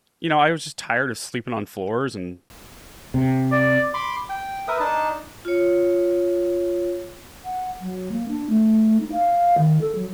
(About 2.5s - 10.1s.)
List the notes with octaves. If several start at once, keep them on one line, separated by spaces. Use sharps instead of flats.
C3
D5
B5 C6 D6
G5
A#4 B4 E5 D#6
D4 D#4 A5
F4 C#5
F#5
F#3
A#3
D4
A3
D#4
F5
D#3
A4
F#3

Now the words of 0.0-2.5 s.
you know I was just tired of sleeping on floors and